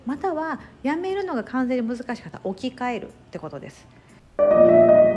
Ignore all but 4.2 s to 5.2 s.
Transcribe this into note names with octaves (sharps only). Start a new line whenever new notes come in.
D5
A#2 F3 D#5
E5
D#5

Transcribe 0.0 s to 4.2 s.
またはやめるのが完全に難しかった。置き換えるってことです。